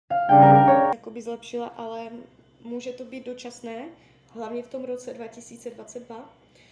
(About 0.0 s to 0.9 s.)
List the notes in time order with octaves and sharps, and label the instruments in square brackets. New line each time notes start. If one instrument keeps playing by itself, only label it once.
[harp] F5
[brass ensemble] C#3 G3 D4 [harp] G5
[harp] A#4
A#4
C#5